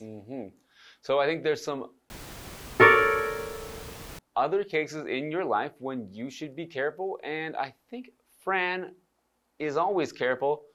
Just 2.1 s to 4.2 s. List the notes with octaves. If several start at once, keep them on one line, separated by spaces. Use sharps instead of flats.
A4 A#4 C#5 D5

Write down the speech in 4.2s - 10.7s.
other cases in your life when you should be careful, and I think Fran is always careful.